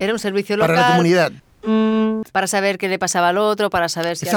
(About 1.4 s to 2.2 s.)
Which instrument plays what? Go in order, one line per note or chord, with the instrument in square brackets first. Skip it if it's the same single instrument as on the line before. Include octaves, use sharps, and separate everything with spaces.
[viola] A3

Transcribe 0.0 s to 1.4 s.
Era un servicio local. Para la comunidad.